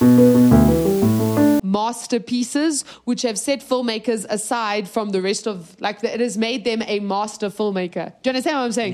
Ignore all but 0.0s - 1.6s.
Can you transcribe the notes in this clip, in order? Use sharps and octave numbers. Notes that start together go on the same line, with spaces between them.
B2
B3
B2
D2
E3
G3
A2
A3
D4